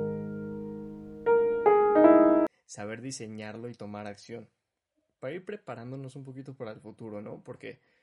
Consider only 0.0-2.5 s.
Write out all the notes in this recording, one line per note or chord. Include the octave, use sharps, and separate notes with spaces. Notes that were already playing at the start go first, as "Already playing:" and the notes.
Already playing: G#2 D#3 A#4
A#4
G#4
D#4
E4